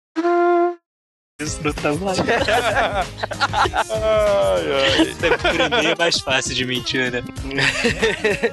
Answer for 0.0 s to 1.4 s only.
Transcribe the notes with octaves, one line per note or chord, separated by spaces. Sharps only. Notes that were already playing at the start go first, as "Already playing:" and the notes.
E4
F4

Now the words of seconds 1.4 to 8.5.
isso no trabalho. Ai, ai. Sempre por e-mail é mais fácil de mentir, né?